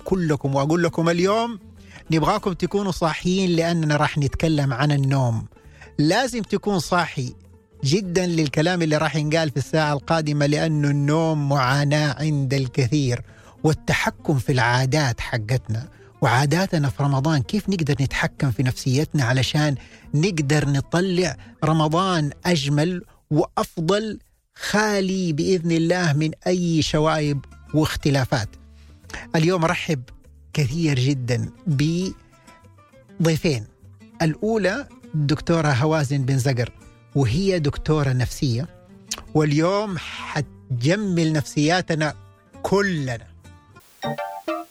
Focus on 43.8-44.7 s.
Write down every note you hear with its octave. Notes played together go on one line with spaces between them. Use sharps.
D3 A3 A#3 D4 G5 A#6
D5 F5 G5 A5
E4 D#5 F5 D6 E6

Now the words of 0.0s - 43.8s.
كلكم وأقول لكم اليوم نبغاكم تكونوا صاحيين لأننا راح نتكلم عن النوم. لازم تكون صاحي. جدا للكلام اللي راح ينقال في الساعة القادمة لأنه النوم معاناة عند الكثير والتحكم في العادات حقتنا وعاداتنا في رمضان كيف نقدر نتحكم في نفسيتنا علشان نقدر نطلع رمضان أجمل وأفضل خالي بإذن الله من أي شوائب واختلافات. اليوم ارحب كثير جدا بضيفين. الأولى الدكتوره هوازن بن زقر وهي دكتورة نفسية واليوم حتجمل نفسياتنا كلنا.